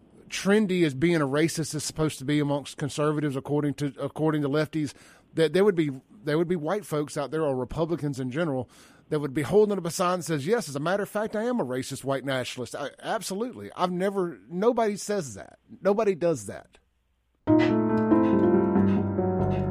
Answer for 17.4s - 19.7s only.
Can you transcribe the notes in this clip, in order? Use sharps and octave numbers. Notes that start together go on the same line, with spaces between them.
A#2 D#4
A3
A3
C4 E4
G3
F4
G3
G2
G2
F#3
G1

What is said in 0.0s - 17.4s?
trendy as being a racist is supposed to be amongst conservatives, according to according to lefties, that there would be there would be white folks out there or Republicans in general that would be holding up a sign that says, "Yes, as a matter of fact, I am a racist white nationalist." I, absolutely, I've never. Nobody says that. Nobody does that.